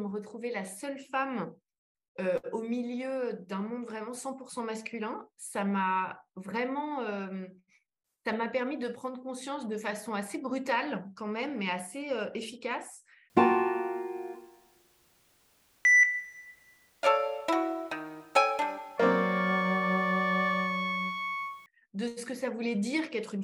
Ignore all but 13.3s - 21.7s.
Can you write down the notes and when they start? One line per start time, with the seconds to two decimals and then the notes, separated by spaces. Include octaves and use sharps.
13.36 A#3 F4 F#4 G5 A5
15.85 B6
17.03 A4 C#5 D5 F5
17.48 E4 F#4
17.91 D#3
18.35 A4 C#5 G5 G#5
18.59 G3 D4
18.99 F#3 A#3 C4 D5 C#6